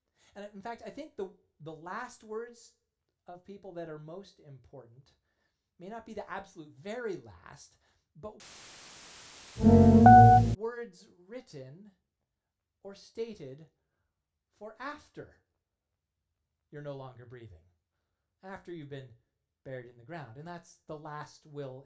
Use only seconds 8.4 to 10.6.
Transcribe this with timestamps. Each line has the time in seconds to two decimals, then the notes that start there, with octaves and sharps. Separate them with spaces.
9.60 F#1 A3 A#3
10.06 A1 A#2 F#5